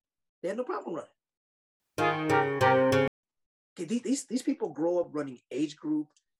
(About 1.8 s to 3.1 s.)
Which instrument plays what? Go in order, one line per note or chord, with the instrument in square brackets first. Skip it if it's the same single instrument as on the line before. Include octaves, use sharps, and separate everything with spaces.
[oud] D#3 [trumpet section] F4 G#4
[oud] C#3 [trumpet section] G4 A#4
[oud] C3 [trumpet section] G4 A#4
[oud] C#3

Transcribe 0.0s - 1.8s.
They had no problem running.